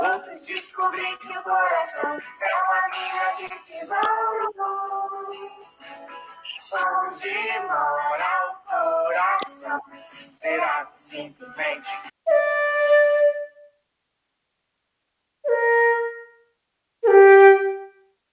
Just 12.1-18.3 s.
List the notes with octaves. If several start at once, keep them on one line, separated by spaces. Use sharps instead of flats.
E5
D5
D5
A#4
A#4
G4